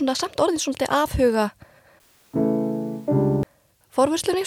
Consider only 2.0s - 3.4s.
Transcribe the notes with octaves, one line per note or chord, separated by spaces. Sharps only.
C#3 E3 A3
C#2 C#3 G3 D4